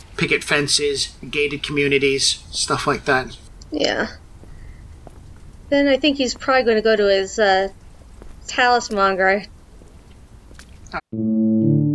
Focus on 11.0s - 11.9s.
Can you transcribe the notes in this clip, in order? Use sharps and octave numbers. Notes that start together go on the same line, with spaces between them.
A2
D3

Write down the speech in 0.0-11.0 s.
picket fences, gated communities, stuff like that. Yeah. Then I think he's probably going to go to his uh, talismonger. All